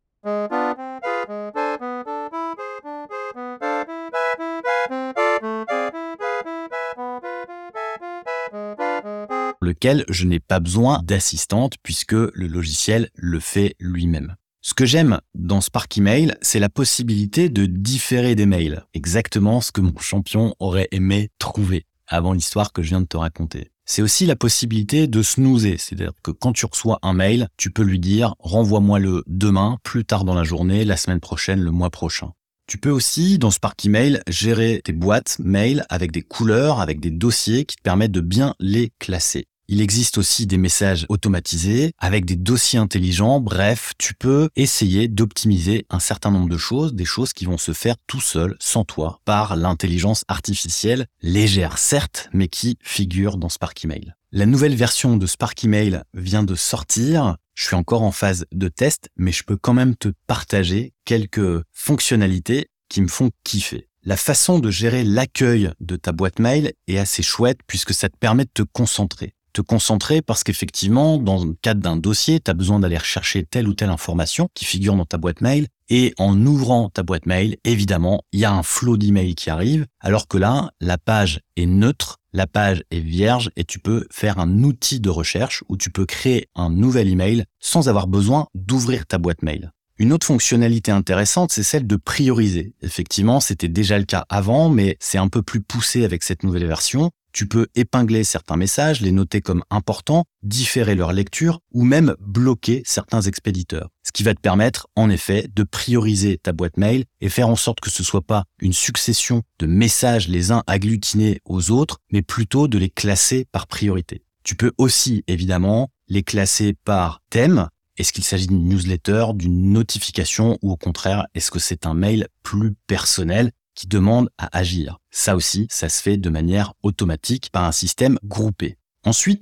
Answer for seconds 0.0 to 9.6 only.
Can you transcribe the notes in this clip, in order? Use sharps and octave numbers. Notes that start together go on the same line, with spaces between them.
G#3
B3 D4 F4
C4
F4 G#4 B4 F5
G#3
D4 A4 C5 G#5
B3
D4 A4
E4
G#4 C5
D4
G#4 C5
B3
D4 A4 C5 F5
E4
B4 E5 G#5
E4
B4 F5 G#5
C4
F4 A4 D5 F5
A3
C4 G#4 D5 F5
E4
G#4 B4 F5
E4
B4 E5 G#5
B3
F4 B4
F4
A4 E5 G#5
F4
B4 E5 G#5
G#3
D4 F4 B4 F5
G#3
C4 G#4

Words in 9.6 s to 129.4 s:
lequel je n'ai pas besoin d'assistante puisque le logiciel le fait lui-même. Ce que j'aime dans Spark Email, c'est la possibilité de différer des mails. Exactement ce que mon champion aurait aimé trouver avant l'histoire que je viens de te raconter. C'est aussi la possibilité de snoozer, c'est-à-dire que quand tu reçois un mail, tu peux lui dire renvoie-moi le demain, plus tard dans la journée, la semaine prochaine, le mois prochain. Tu peux aussi, dans Spark Email, gérer tes boîtes mail avec des couleurs, avec des dossiers qui te permettent de bien les classer. Il existe aussi des messages automatisés avec des dossiers intelligents. Bref, tu peux essayer d'optimiser un certain nombre de choses, des choses qui vont se faire tout seul, sans toi, par l'intelligence artificielle, légère certes, mais qui figure dans Spark Email. La nouvelle version de Spark Email vient de sortir. Je suis encore en phase de test, mais je peux quand même te partager quelques fonctionnalités qui me font kiffer. La façon de gérer l'accueil de ta boîte mail est assez chouette puisque ça te permet de te concentrer te concentrer parce qu'effectivement, dans le cadre d'un dossier, tu as besoin d'aller rechercher telle ou telle information qui figure dans ta boîte mail. Et en ouvrant ta boîte mail, évidemment, il y a un flot d'emails qui arrive, alors que là, la page est neutre, la page est vierge et tu peux faire un outil de recherche où tu peux créer un nouvel email sans avoir besoin d'ouvrir ta boîte mail. Une autre fonctionnalité intéressante, c'est celle de prioriser. Effectivement, c'était déjà le cas avant, mais c'est un peu plus poussé avec cette nouvelle version. Tu peux épingler certains messages, les noter comme importants, différer leur lecture ou même bloquer certains expéditeurs. Ce qui va te permettre, en effet, de prioriser ta boîte mail et faire en sorte que ce soit pas une succession de messages les uns agglutinés aux autres, mais plutôt de les classer par priorité. Tu peux aussi, évidemment, les classer par thème. Est-ce qu'il s'agit d'une newsletter, d'une notification ou au contraire, est-ce que c'est un mail plus personnel? Qui demande à agir. Ça aussi, ça se fait de manière automatique par un système groupé. Ensuite,